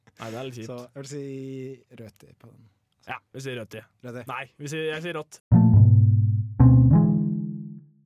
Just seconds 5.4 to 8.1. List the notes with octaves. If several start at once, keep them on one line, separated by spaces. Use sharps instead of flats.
A#2 F3 A3
G#2 B2
D2 B2 C4 C#4
D3 E3 G#3